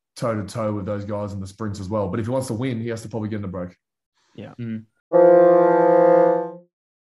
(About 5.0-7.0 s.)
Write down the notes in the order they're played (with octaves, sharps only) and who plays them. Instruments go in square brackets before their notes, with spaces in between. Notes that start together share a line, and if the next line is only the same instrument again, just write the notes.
[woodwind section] E3 F3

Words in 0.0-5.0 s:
toe to toe with those guys in the sprints as well. But if he wants to win, he has to probably get in the break. Yeah. Mm.